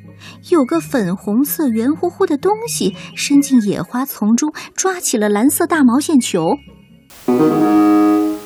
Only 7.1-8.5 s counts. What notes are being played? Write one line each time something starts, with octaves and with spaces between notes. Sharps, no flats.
B2
D#3
G#2
G#2